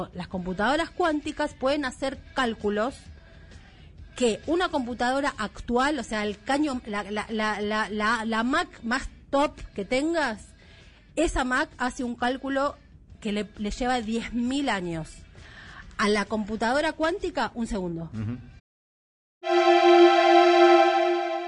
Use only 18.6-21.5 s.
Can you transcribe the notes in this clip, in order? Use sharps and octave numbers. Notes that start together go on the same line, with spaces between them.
F4 E5 G5